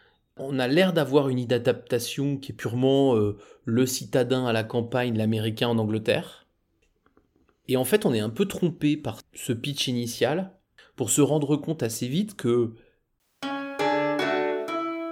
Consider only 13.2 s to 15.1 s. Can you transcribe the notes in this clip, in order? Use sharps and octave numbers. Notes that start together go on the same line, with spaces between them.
C#4
D3 D4 G#4
A3 D4 F#4
E4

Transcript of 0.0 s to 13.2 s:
on a l'air d'avoir une adaptation qui est purement euh, le citadin à la campagne, l'américain en Angleterre. Et en fait, on est un peu trompé par ce pitch initial pour se rendre compte assez vite que